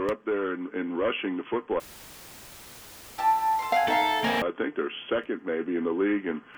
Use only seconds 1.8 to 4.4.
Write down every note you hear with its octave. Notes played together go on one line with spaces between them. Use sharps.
E4 G4 A5
A4 C6
C4 F5 F#5 G#5
D#4 A4 E5 F5 F#6
A#3 C4 B4 D#5 G#5